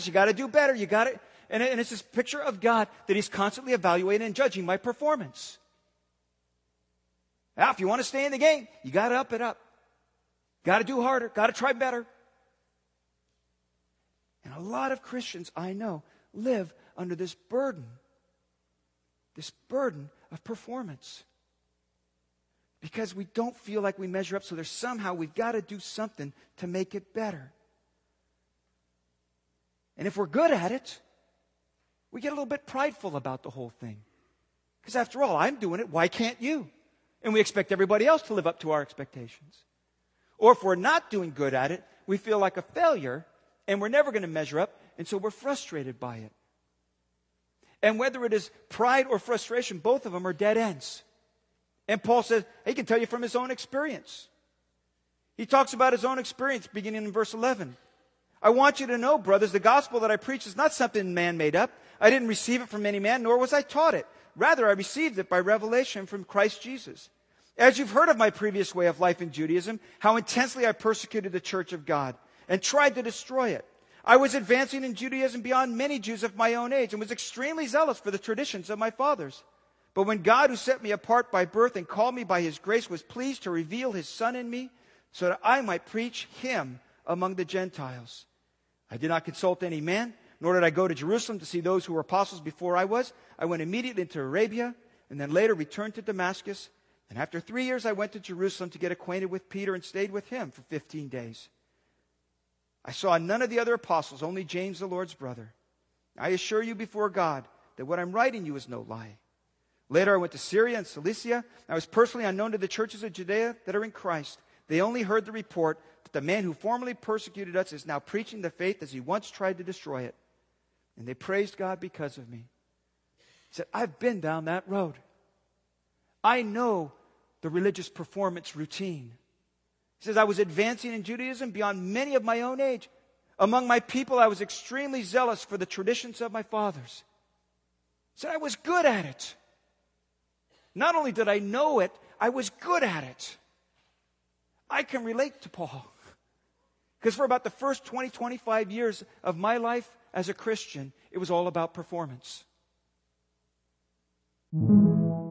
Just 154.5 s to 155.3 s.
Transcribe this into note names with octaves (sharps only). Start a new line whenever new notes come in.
D#3
A2
G#3
E3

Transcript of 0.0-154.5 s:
You got to do better. You got to, and, and it's this picture of God that He's constantly evaluating and judging my performance. Now, if you want to stay in the game, you got to up it up. Got to do harder. Got to try better. And a lot of Christians I know live under this burden, this burden of performance because we don't feel like we measure up. So there's somehow we've got to do something to make it better. And if we're good at it, we get a little bit prideful about the whole thing. Because after all, I'm doing it. Why can't you? And we expect everybody else to live up to our expectations. Or if we're not doing good at it, we feel like a failure and we're never going to measure up. And so we're frustrated by it. And whether it is pride or frustration, both of them are dead ends. And Paul says, he can tell you from his own experience. He talks about his own experience beginning in verse 11. I want you to know, brothers, the gospel that I preach is not something man made up. I didn't receive it from any man, nor was I taught it. Rather, I received it by revelation from Christ Jesus. As you've heard of my previous way of life in Judaism, how intensely I persecuted the church of God and tried to destroy it. I was advancing in Judaism beyond many Jews of my own age and was extremely zealous for the traditions of my fathers. But when God, who set me apart by birth and called me by his grace, was pleased to reveal his Son in me so that I might preach him among the Gentiles, I did not consult any man, nor did I go to Jerusalem to see those who were apostles before I was. I went immediately into Arabia, and then later returned to Damascus. And after three years, I went to Jerusalem to get acquainted with Peter and stayed with him for 15 days. I saw none of the other apostles, only James, the Lord's brother. I assure you before God that what I'm writing you is no lie. Later, I went to Syria and Cilicia. I was personally unknown to the churches of Judea that are in Christ. They only heard the report that the man who formerly persecuted us is now preaching the faith as he once tried to destroy it. And they praised God because of me. He said, I've been down that road. I know the religious performance routine. He says, I was advancing in Judaism beyond many of my own age. Among my people, I was extremely zealous for the traditions of my fathers. He said, I was good at it. Not only did I know it, I was good at it. I can relate to Paul. Because for about the first 20, 25 years of my life as a Christian, it was all about performance.